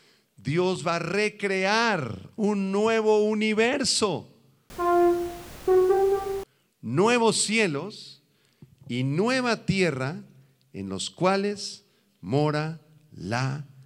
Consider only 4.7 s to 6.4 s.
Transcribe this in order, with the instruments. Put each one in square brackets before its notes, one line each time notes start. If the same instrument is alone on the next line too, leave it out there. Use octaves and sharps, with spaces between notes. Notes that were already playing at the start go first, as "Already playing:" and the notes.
[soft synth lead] F4
F#4
G4
G4